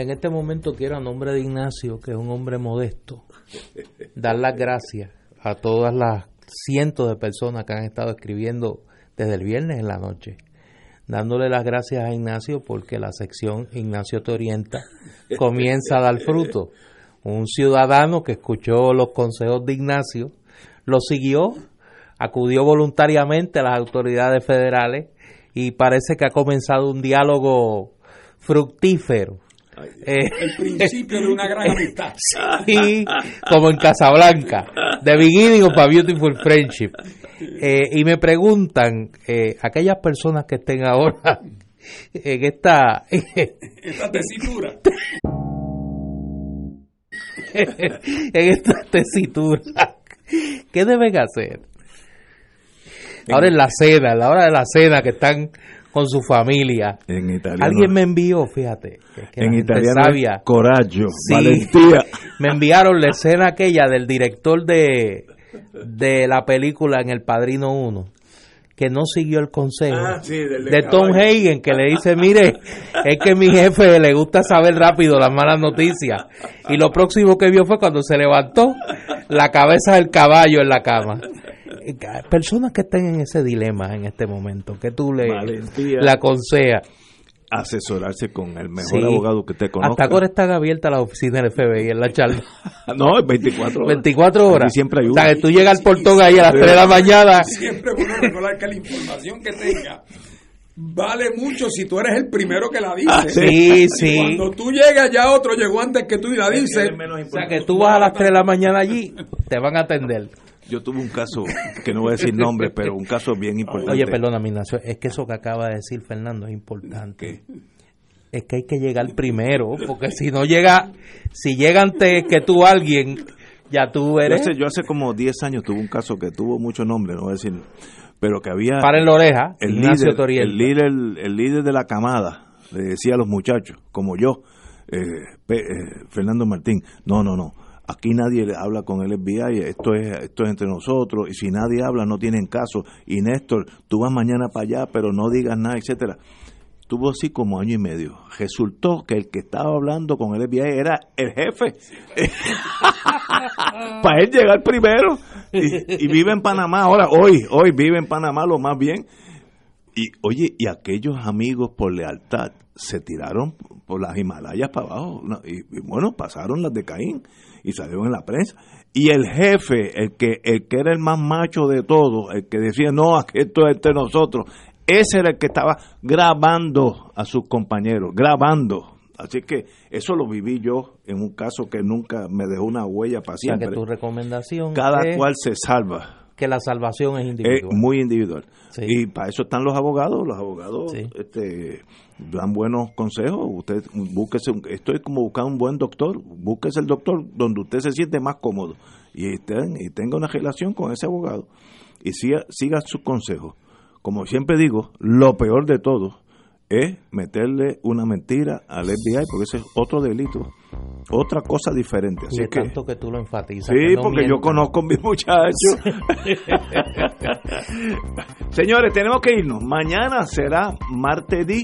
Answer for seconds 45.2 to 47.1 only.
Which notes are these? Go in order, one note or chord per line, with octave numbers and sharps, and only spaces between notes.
C#2 D#3